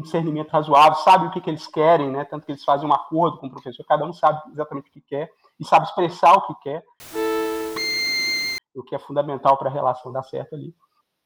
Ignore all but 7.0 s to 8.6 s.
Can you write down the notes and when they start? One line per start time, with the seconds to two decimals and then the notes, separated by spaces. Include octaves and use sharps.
7.12 E4 A4
7.77 C7